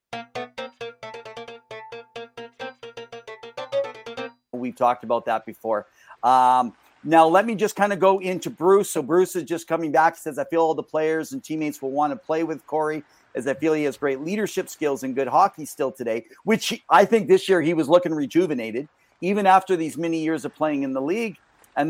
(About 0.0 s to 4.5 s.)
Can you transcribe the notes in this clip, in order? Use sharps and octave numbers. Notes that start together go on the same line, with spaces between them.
A#3
A3 B3
A#3 C4
A#3
A3
A#3
A3
A#3
A#3
A3
A#3
A#3
A#3
A#3 C4
A#3
A#3
A#3
A3
A#3
C4 D4
C#4 D#4
A3 B3
A3
A#3
A#3 C4